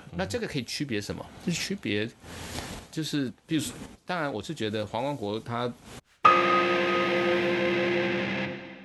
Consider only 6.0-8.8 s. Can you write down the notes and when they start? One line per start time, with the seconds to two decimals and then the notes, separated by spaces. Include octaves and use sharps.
6.25 C2 F#2 F4 C5 D#6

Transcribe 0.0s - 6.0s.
那这个可以区别什么？是区别，就是，比如说，当然我是觉得黄光国他